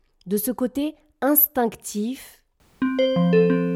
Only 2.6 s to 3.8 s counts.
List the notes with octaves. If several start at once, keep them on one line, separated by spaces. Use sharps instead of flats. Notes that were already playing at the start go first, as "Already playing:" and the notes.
C4
C5
F3
A4
C4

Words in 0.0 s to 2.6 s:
de ce côté instinctif,